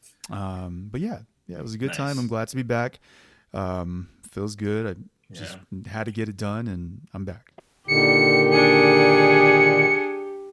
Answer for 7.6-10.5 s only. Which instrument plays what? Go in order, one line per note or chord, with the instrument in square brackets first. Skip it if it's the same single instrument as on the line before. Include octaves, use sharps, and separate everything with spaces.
[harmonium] A#2 D3 D#3 [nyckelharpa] G4 [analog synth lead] C#7
[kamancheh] D4 G#4 [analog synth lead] C#7